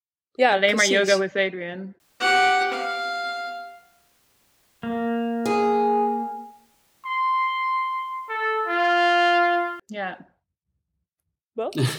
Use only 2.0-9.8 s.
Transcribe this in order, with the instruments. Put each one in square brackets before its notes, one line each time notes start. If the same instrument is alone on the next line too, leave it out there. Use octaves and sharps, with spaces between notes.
[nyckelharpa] G4 F#5
F5
[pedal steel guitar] A#3
[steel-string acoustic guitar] G#4
[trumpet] C6
A4
F4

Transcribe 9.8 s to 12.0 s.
Ja. Wat?